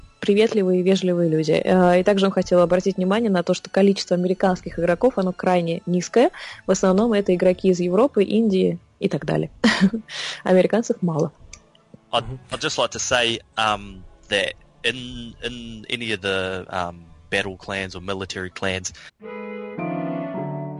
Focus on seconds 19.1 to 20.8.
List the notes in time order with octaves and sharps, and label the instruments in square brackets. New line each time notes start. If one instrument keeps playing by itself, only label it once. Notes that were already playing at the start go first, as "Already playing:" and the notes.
[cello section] G#3 G#4 B4 [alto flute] A4
[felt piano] D#3 F3 D7 [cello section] B3 C#4 D4 [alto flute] E5
[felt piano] D3 F#3